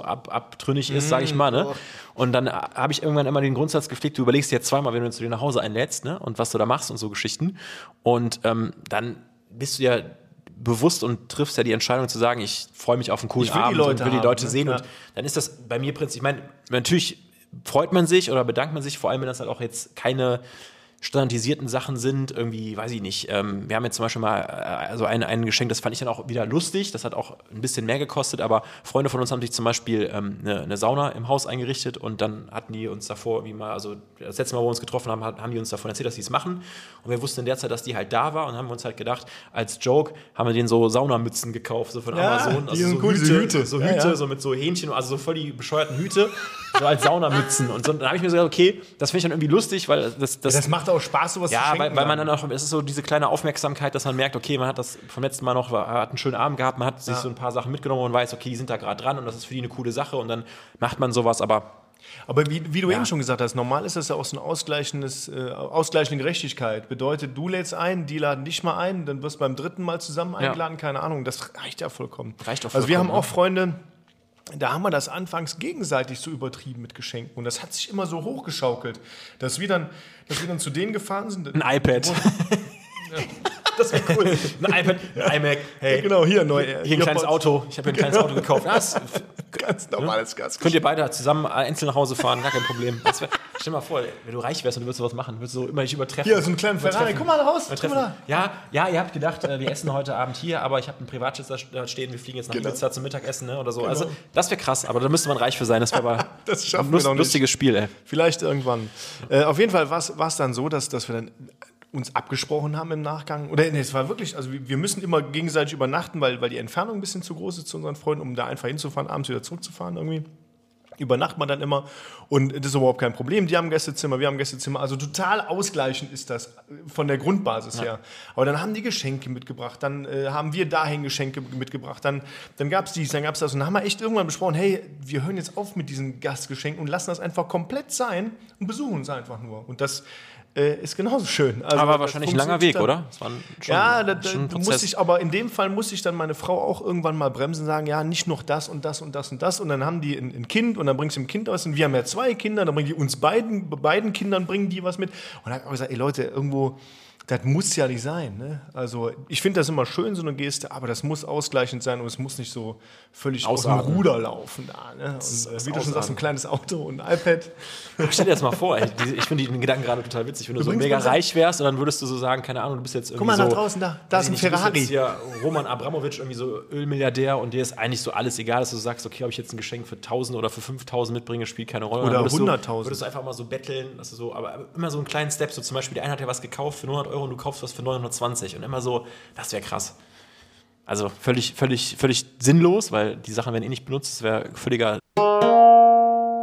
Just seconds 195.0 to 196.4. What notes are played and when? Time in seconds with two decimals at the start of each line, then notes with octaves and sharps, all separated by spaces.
195.17 G#3
195.41 A#3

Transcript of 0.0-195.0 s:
ab, abtrünnig ist, sage ich mal, ne? Und dann äh, habe ich irgendwann immer den Grundsatz gepflegt, du überlegst dir jetzt zweimal, wenn du zu dir nach Hause einlädst, ne, und was du da machst und so Geschichten. Und ähm, dann bist du ja bewusst und triffst ja die Entscheidung zu sagen, ich freue mich auf einen coolen Ich will die Abend Leute und will die haben, Leute ne? sehen Ja. und dann ist das bei mir prinzipiell, ich meine, natürlich freut man sich oder bedankt man sich, vor allem wenn das halt auch jetzt keine standardisierten Sachen sind, irgendwie, weiß ich nicht. Ähm, wir haben jetzt zum Beispiel mal äh, also ein, ein Geschenk, das fand ich dann auch wieder lustig, das hat auch ein bisschen mehr gekostet, aber Freunde von uns haben sich zum Beispiel ähm, eine, eine Sauna im Haus eingerichtet und dann hatten die uns davor, wie mal, also das letzte Mal, wo wir uns getroffen haben, haben die uns davon erzählt, dass sie es machen und wir wussten in der Zeit, dass die halt da war und haben uns halt gedacht, als Joke haben wir denen so Saunamützen gekauft, so von Ja, Amazon, die sind cool, diese Hüte. so Ja, Hüte, ja. so mit so Hähnchen, also so voll die bescheuerten Hüte, so als Saunamützen und so. Dann habe ich mir so gedacht, okay, das finde ich dann irgendwie lustig, weil das, das, Das macht auch Spaß, sowas zu ja, schenken. weil, weil man dann auch, es ist so diese kleine Aufmerksamkeit, dass man merkt, okay, man hat das vom letzten Mal noch, hat einen schönen Abend gehabt, man hat sich Ja. so ein paar Sachen mitgenommen und weiß, okay, die sind da gerade dran und das ist für die eine coole Sache und dann macht man sowas, aber Aber wie, wie du Ja. eben schon gesagt hast, normal ist das ja auch so ein ausgleichendes, äh, ausgleichende Gerechtigkeit. Bedeutet, du lädst ein, die laden dich mal ein, dann wirst du beim dritten Mal zusammen eingeladen, keine Ahnung. Das reicht ja vollkommen. Reicht doch Also wir haben vollkommen, auch Freunde, da haben wir das anfangs gegenseitig so übertrieben mit Geschenken. Und das hat sich immer so hochgeschaukelt, dass wir dann, dass wir dann zu denen gefahren sind. ein iPad. Das wäre cool. Ein iPad, ein iMac, hey, Genau, hier neu. hier ein kleines Auto. Ich habe mir ein kleines Auto gekauft. Das Ganz normales Gas. könnt ihr beide zusammen einzeln nach Hause fahren, gar kein Problem. Wär, stell dir mal vor, wenn du reich wärst und du würdest sowas machen, würdest du so immer dich übertreffen. Hier, so einen kleinen Ferrari. Guck mal raus, guck mal. Ja, ja, ihr habt gedacht, äh, wir essen heute Abend hier, aber ich habe einen Privatjet da- stehen, wir fliegen jetzt nach Genau. Ibiza zum Mittagessen ne, oder so. Also das wäre krass, aber da müsste man reich für sein. Das wäre aber Das ein nicht. lustiges Spiel, ey. Vielleicht irgendwann. Äh, auf jeden Fall war es dann so, dass, dass wir dann uns abgesprochen haben im Nachgang. Oder nee, es war wirklich, also wir müssen immer gegenseitig übernachten, weil, weil die Entfernung ein bisschen zu groß ist zu unseren Freunden, um da einfach hinzufahren, abends wieder zurückzufahren irgendwie. Übernachten wir dann immer und das ist überhaupt kein Problem. Die haben Gästezimmer, wir haben Gästezimmer. Also total ausgleichend ist das äh, von der Grundbasis her. Aber dann haben die Geschenke mitgebracht, dann äh, haben wir dahin Geschenke mitgebracht, dann, dann gab es dies, dann gab es das. Und dann haben wir echt irgendwann besprochen, hey, wir hören jetzt auf mit diesen Gastgeschenken und lassen das einfach komplett sein und besuchen uns einfach nur. Und das äh, ist genauso schön. Also, Aber wahrscheinlich ein langer Weg, dann- oder? Ein- ja, da, da ein muss ich, aber in dem Fall muss ich dann meine Frau auch irgendwann mal bremsen und sagen, ja, nicht noch das und das und das und das. Und dann haben die ein, ein Kind und dann bringst du dem Kind was. Und wir haben ja zwei Kinder, dann bringen die uns beiden, beiden Kindern bringen die was mit. Und dann habe ich gesagt, ey Leute, irgendwo, das muss ja nicht sein. Ne? Also ich finde das immer schön, so eine Geste, aber das muss ausgleichend sein und es muss nicht so völlig aus dem Ausatmen. Ruder laufen da. Ne? Und, äh, wie du schon sagst, ein kleines Auto und ein iPad. Stell dir das mal vor, ey, ich finde den Gedanken gerade total witzig, wenn du so Übrigens, mega reich wärst und dann würdest du so sagen, keine Ahnung, du bist jetzt irgendwie Guck mal so, nach draußen, da, da ist ein ich nicht, du Ferrari. Jetzt hier Roman Abramowitsch, irgendwie so Ölmilliardär und dir ist eigentlich so alles egal, dass du sagst, okay, ob ich jetzt ein Geschenk für 1000 oder für 5000 mitbringe, spielt keine Rolle. Oder Dann würdest du- 100.000. Würdest du einfach mal so betteln, dass du so, aber immer so einen kleinen Step, so zum Beispiel, der eine hat ja was gekauft für 900 Euro und du kaufst was für 920 und immer so, das wäre krass. Also völlig, völlig, völlig sinnlos, weil die Sachen werden eh nicht benutzt, es wäre völliger